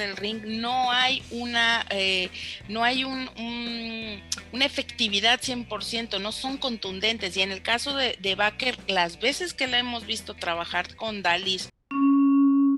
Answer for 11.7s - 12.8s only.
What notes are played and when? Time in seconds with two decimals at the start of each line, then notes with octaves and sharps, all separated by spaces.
11.91 C#4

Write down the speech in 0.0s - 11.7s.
del ring no hay una, eh, no hay un, una efectividad 100%, no son contundentes. Y en el caso de, de Baker, las veces que la hemos visto trabajar con Dalis